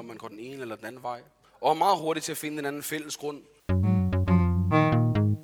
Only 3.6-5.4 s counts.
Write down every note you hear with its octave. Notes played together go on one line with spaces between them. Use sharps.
F#2
G#2 F#3
F#2
F#2
F#2 F3
F2
F#2
A#2 D#3
A#2
G#2